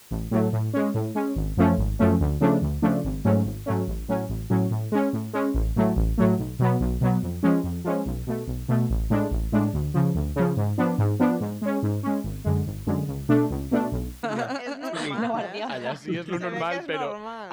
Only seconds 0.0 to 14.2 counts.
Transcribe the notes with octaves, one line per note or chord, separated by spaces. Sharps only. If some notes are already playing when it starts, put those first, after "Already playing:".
A1
A2 F#3 A3
A2
G#3 C#4
A2
G#3 C#4
G#1
F#2 F3 A3 C#4
G#1
F#2 F3 A3 C#4
D2
C#3 F3 A3 D4
D2
C#3 F3 A3 D4
G#1
G#2 F#3 A3 C#4
G#1
G#2 F#3 A3 C#4
A1
A2 F#3 C#4
A1
A2 F#3 C#4
A2
G#3 C#4
A2
G#3 C#4
A1
A2 F#3 A3
A1
A2 F#3 A3
B1
B2 F#3 B3
B1
B2 F#3 B3
F2
F3 G#3 C#4
F2
F3 G#3 C#4
B1
B2 A3
B1
B2 A3
A1
A2 G#3 D4
A1
A2 G#3 D4
D2
C#3 F3
D2
C#3 F3
G#2
F3 B3 D4
G#2
F3 B3 D4
G#2
G#3 C#4
G#2
G#3 C#4
G#1
F#2 D3 G#3
G#1
F#2 D3 G#3
C#2
B2 A3 D4
C#2
B2 A3 D4
B1